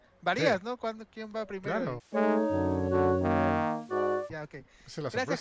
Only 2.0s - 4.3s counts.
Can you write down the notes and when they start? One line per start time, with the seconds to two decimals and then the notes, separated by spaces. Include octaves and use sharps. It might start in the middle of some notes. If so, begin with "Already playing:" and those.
2.14 G#3 A3 D#4 C#5
2.52 F#2 D3
2.91 D3 F#4
3.22 D#3 A#3
3.90 G#2 F#4 D5